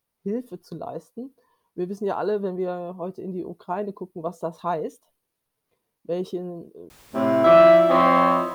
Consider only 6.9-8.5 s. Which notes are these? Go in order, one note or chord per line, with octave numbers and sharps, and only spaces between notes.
A2 C3
F3 E4 D5 E5
F3 C4 E4 C5 C#5 D#5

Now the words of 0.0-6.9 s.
Hilfe zu leisten. Wir wissen ja alle, wenn wir heute in die Ukraine gucken, was das heißt, welche,